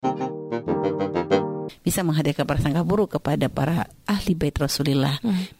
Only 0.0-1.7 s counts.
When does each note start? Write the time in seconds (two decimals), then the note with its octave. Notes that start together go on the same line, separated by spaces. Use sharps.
0.04 C3 D#3 G3 A#3
0.20 C3
0.51 A#2
0.67 F2 D#3 G3 A#3
0.83 G2
0.99 G2
1.15 F2
1.30 G2 D#3 G3 A#3